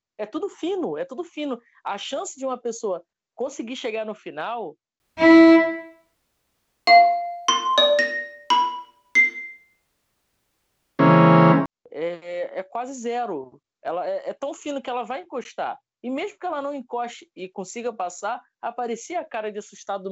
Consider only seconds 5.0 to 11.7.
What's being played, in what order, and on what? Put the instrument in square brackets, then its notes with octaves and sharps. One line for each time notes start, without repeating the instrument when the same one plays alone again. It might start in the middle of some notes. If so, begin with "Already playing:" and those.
[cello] E4
[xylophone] F5
C6
D5
A#6
B5
C7
[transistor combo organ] C#3 E3 G#3 A#3 C4 C#4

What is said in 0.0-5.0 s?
É tudo fino, é tudo fino. A chance de uma pessoa conseguir chegar no final